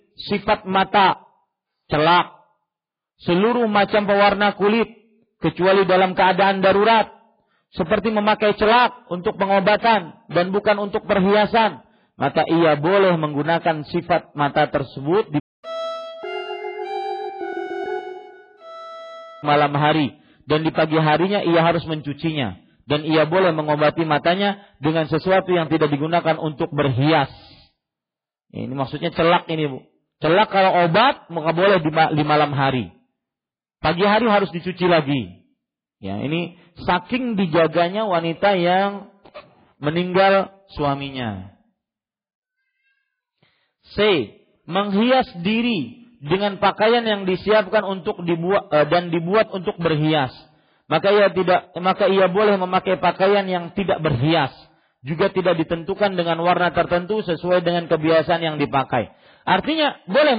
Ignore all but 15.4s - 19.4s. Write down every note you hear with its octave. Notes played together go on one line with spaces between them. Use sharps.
E5
F#4 G#4 F5
G5
F4 G4 F#5
F4 G4
F4 G4
F#4 G#4
E5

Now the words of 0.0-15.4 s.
sifat mata, celak, seluruh macam pewarna kulit kecuali dalam keadaan darurat seperti memakai celak untuk pengobatan dan bukan untuk perhiasan, maka ia boleh menggunakan sifat mata tersebut di